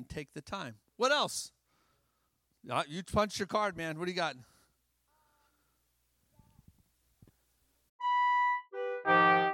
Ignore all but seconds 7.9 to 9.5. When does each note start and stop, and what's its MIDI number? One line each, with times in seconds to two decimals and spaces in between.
8.01 8.54 83
8.73 8.96 67
8.73 8.96 71
9.06 9.42 44
9.06 9.42 51
9.06 9.42 53
9.06 9.50 63
9.06 9.50 67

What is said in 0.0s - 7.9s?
and take the time. What else? Uh, you punch your card, man. What do you got?